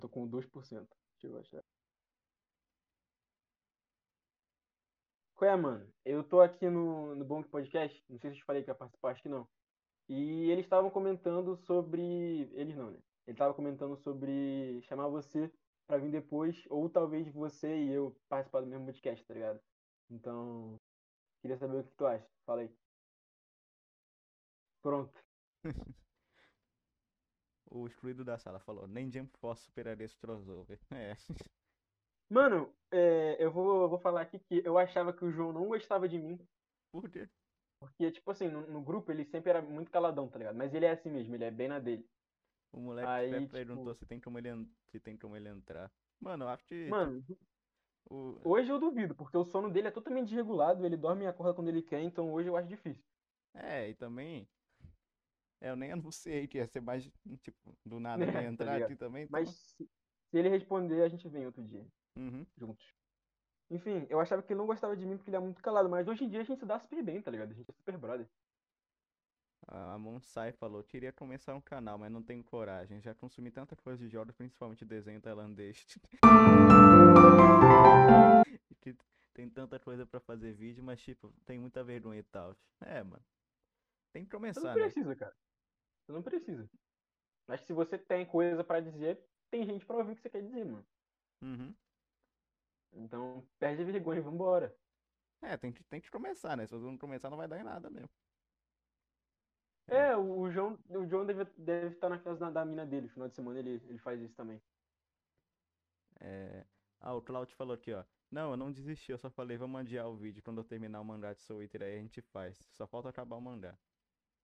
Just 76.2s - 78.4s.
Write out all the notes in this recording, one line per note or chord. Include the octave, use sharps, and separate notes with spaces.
A3 D6
G2
G2 E6
F3
C4 D6
E4 C6
C3 A5
B5
A5
G3 G5
A3 F5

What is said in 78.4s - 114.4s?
que tem tanta coisa pra fazer vídeo, mas tipo, tem muita vergonha e tal. É, mano. Tem que Você não começar, né? precisa, cara. Você não precisa. Mas se você tem coisa pra dizer, tem gente pra ouvir o que você quer dizer, mano. Uhum. Então, perde a vergonha e vambora. É, tem que, tem que começar, né? Se você não começar, não vai dar em nada mesmo. É, o João, o João deve, deve estar na casa da, da mina dele. Final de semana ele, ele faz isso também. É... Ah, o Claudio falou aqui, ó. Não, eu não desisti, eu só falei, vamos adiar o vídeo. Quando eu terminar o mangá de Soul Eater aí a gente faz. Só falta acabar o mangá.